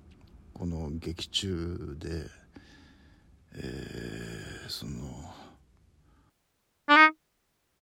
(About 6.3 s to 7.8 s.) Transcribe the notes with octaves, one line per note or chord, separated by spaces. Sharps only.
D4
D#4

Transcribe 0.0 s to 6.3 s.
この劇中で、えー、その